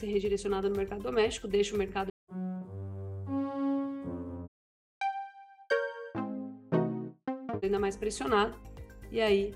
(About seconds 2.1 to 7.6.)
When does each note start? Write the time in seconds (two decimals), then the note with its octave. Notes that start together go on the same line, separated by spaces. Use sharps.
2.30 F#3
2.66 G2
3.29 C#4
4.03 F2
5.01 G5
5.70 A#4 C#5 G6
6.15 A2 G#3 C4
6.72 C3 E3 A3 D#4 F#4
7.28 C4
7.49 G#2 A#3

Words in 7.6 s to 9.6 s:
ainda mais pressionado. E aí